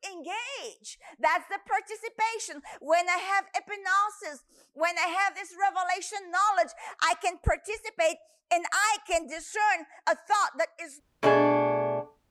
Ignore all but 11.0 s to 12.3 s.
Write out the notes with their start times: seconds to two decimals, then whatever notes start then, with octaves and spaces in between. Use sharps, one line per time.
11.23 B2 A3 D4 G#4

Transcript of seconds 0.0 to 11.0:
engage. That's the participation. When I have epignosis, when I have this revelation knowledge, I can participate and I can discern a thought that is